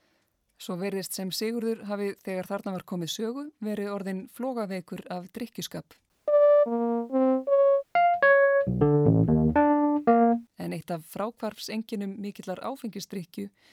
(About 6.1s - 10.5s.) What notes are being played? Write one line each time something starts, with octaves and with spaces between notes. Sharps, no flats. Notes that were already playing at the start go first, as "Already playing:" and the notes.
D5
A#3
C4
C#5
F5
C#5
B1
D3
A1
D#2
D4
A#3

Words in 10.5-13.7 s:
en eitt af frákvarfsenginum mikillar áfengistrykju